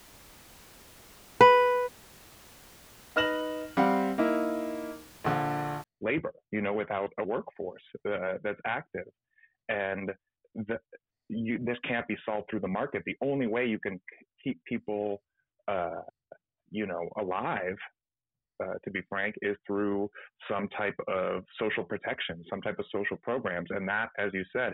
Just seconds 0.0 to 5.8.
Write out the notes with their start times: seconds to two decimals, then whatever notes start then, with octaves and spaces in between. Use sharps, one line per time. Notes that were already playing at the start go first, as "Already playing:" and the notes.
1.41 B4
3.16 D#4 B4 F6 A#6 E7 F#7
3.77 G3 C4 F5 F#5
4.18 A#3 D#4 E4
5.24 A#1 D3